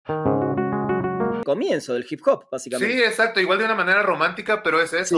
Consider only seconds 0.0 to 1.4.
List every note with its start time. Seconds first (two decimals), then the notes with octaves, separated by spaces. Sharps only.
0.09 D#3
0.25 G#2 C#3 C#4
0.42 F#4
0.57 G#3 F#4
0.72 G#3
0.89 F#3 F#4
1.04 F#4
1.20 G#3 A#3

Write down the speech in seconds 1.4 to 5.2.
comienzo del hip hop, básicamente. Sí, exacto, igual de una manera romántica, pero es eso,